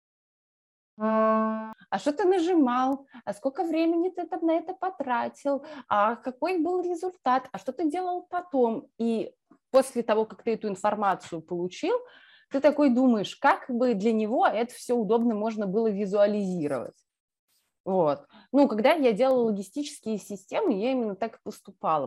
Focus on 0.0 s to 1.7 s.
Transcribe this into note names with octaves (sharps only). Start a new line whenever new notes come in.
A3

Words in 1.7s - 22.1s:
А что ты нажимал? А сколько времени ты там на это потратил? А какой был результат? А что ты делал потом? И после того, как ты эту информацию получил, ты такой думаешь, как бы для него это все удобно можно было визуализировать. Вот. Ну, когда я делала логистические системы, я именно так и поступала.